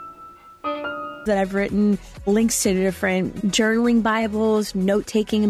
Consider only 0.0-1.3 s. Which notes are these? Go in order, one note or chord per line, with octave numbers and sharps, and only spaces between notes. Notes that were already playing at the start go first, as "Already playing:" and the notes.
Already playing: E6
D4 D#6
F6